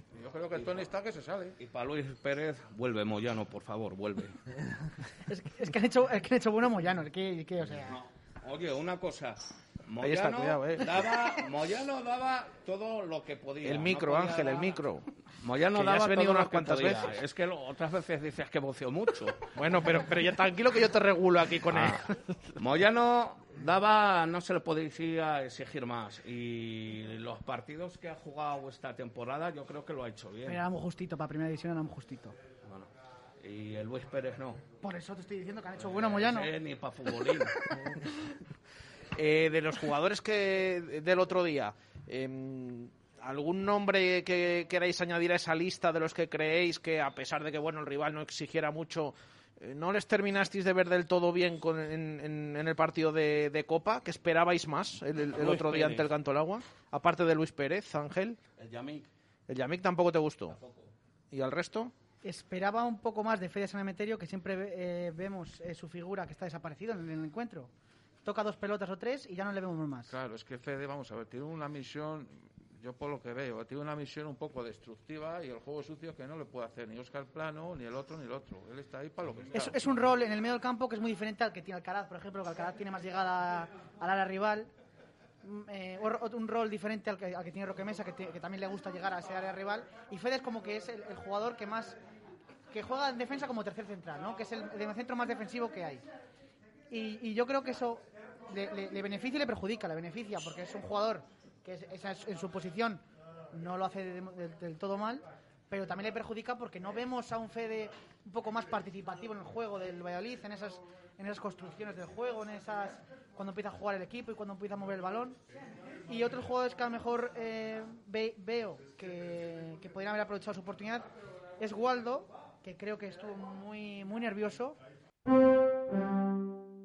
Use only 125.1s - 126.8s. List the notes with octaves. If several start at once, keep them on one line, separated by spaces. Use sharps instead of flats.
C4
G3